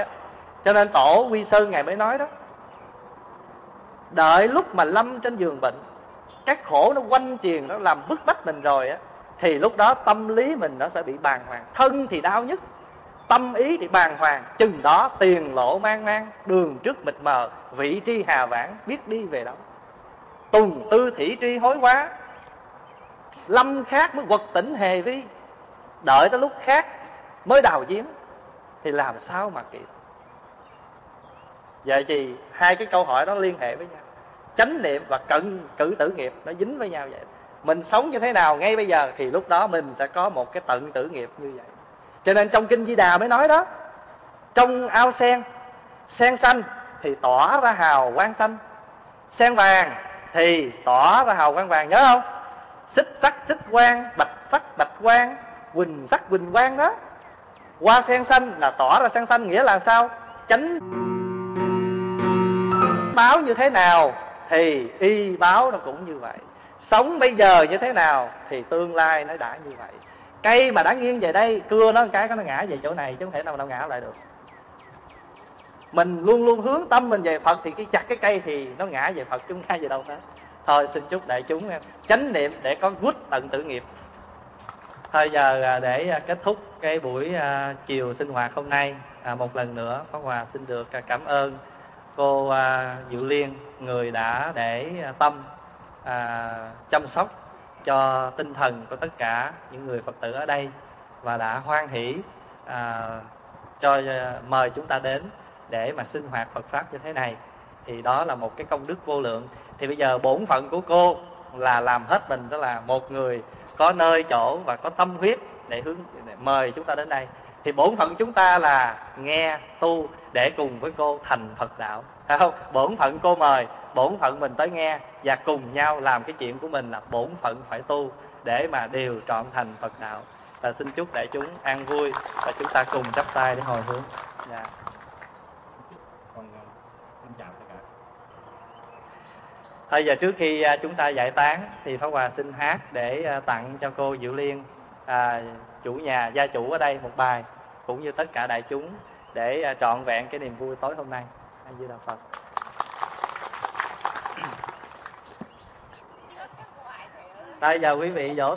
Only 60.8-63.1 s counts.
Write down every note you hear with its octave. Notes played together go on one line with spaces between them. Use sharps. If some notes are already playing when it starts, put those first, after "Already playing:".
Already playing: A#2 F#3
A#2 F#3
A#2 F#3
A#2 F#3
E6
A2 F3 D#6